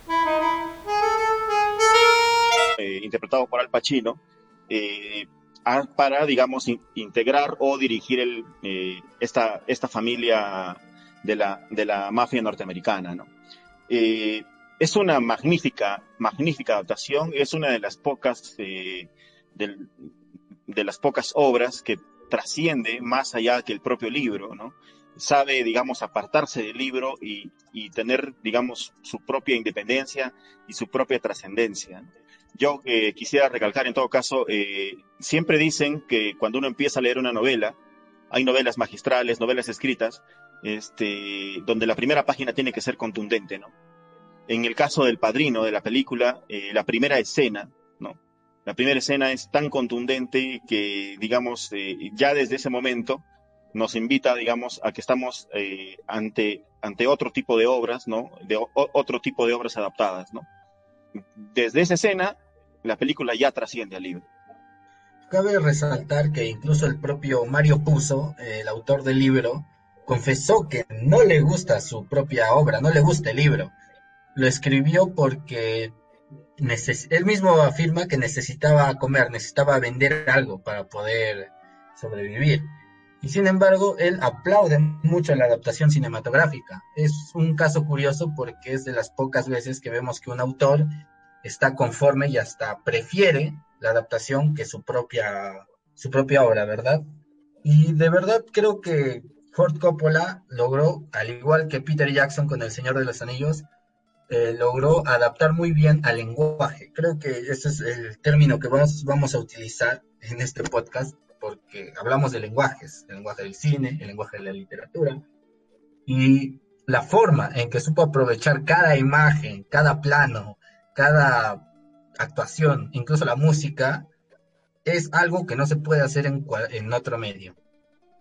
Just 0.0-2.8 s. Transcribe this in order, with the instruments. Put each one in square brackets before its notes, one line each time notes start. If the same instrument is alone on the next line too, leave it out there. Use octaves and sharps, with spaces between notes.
[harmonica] E4
D#4
E4
G#4
A4
A4
G#4
A4
A#4
F5
E5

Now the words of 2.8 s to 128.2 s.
Eh, interpretado por Al Pacino, eh, para, digamos, integrar o dirigir el, eh, esta, esta familia de la, de la mafia norteamericana, ¿no? Eh, es una magnífica, magnífica adaptación, es una de las pocas, eh, de, las pocas obras que trasciende más allá que el propio libro, ¿no? Sabe, digamos, apartarse del libro y, y tener, digamos, su propia independencia y su propia trascendencia. Yo eh, quisiera recalcar en todo caso, eh, siempre dicen que cuando uno empieza a leer una novela, hay novelas magistrales, novelas escritas, este, donde la primera página tiene que ser contundente, ¿no? En el caso del padrino de la película, eh, la primera escena. La primera escena es tan contundente que, digamos, eh, ya desde ese momento nos invita, digamos, a que estamos eh, ante, ante otro tipo de obras, ¿no? De otro tipo de obras adaptadas, ¿no? Desde esa escena, la película ya trasciende al libro. Cabe resaltar que incluso el propio Mario Puzo, el autor del libro, confesó que no le gusta su propia obra, no le gusta el libro. Lo escribió porque él mismo afirma que necesitaba comer, necesitaba vender algo para poder sobrevivir. Y sin embargo, él aplaude mucho la adaptación cinematográfica. Es un caso curioso porque es de las pocas veces que vemos que un autor está conforme y hasta prefiere la adaptación que su propia, su propia obra, ¿verdad? Y de verdad creo que Ford Coppola logró, al igual que Peter Jackson con El Señor de los Anillos, eh, logró adaptar muy bien al lenguaje. Creo que ese es el término que vamos, vamos a utilizar en este podcast, porque hablamos de lenguajes, el lenguaje del cine, el lenguaje de la literatura, y la forma en que supo aprovechar cada imagen, cada plano, cada actuación, incluso la música, es algo que no se puede hacer en, en otro medio.